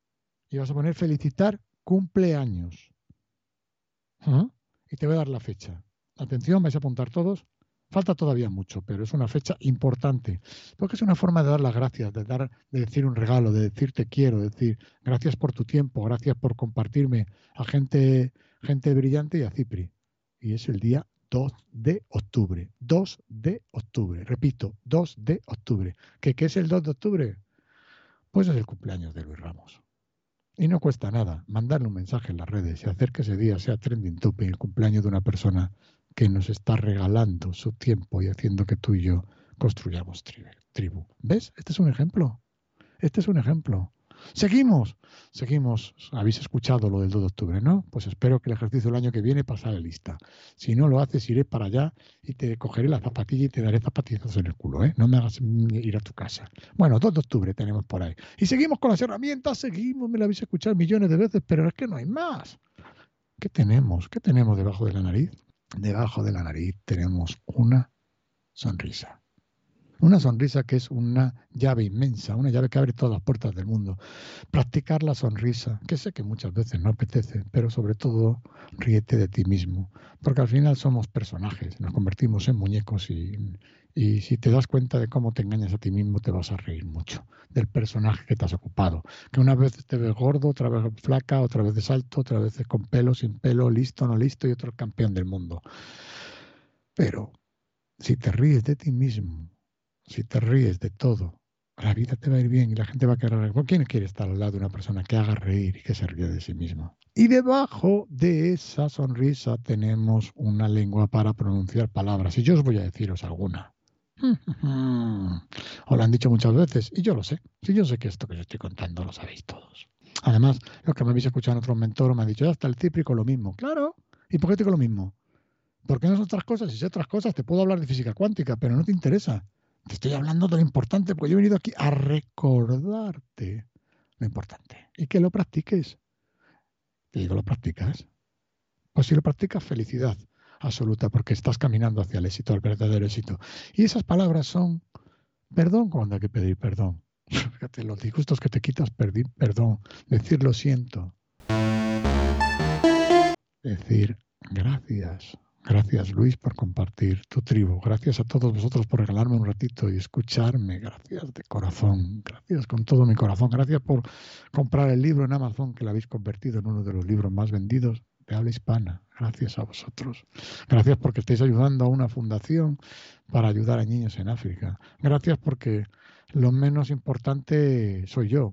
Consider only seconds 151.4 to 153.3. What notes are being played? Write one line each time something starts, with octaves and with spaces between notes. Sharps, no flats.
A2
C#2
A5
D#2
E4
F4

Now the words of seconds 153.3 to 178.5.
decir gracias, Gracias Luis por compartir tu tribu. Gracias a todos vosotros por regalarme un ratito y escucharme. Gracias de corazón. Gracias con todo mi corazón. Gracias por comprar el libro en Amazon que lo habéis convertido en uno de los libros más vendidos de habla hispana. Gracias a vosotros. Gracias porque estáis ayudando a una fundación para ayudar a niños en África. Gracias porque lo menos importante soy yo.